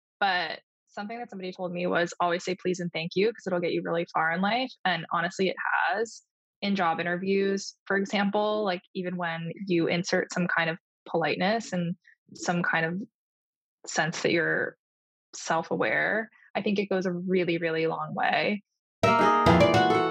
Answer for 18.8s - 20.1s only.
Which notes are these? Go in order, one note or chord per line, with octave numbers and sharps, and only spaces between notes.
A#3 A#4 E5
D#4 G#4 D#5
F2 E3 F4
D5
F#4
A4 F#5